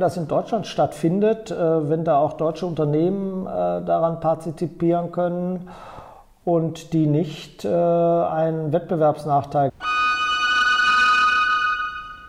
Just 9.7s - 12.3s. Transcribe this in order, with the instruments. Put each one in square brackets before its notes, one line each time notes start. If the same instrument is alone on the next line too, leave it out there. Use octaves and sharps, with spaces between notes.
[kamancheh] D#6 F#6